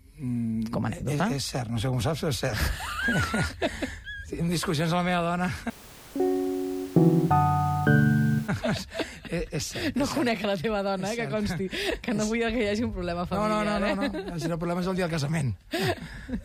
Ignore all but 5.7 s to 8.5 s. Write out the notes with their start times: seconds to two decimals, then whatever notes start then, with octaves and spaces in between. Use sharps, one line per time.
6.16 C#4 F#4
6.96 D3 E3 F3 C4 D#4 F#4
7.30 F#2 D3 F#5 A5 D#6
7.87 G2 B2 D3 A3 F#6 G6